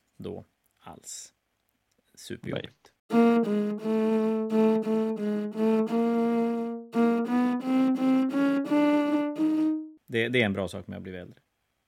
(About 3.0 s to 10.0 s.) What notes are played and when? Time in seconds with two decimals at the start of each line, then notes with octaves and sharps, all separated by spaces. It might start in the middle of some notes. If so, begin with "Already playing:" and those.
3.12 A#3
3.47 G#3
3.82 A3
4.51 A3
4.85 A3
5.20 G#3
5.55 A3
5.90 A#3
6.94 A#3
7.28 B3
7.63 C4
7.98 C4
8.32 C#4
8.68 D4
9.37 D#4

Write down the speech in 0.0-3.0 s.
då alls. Superjobbigt.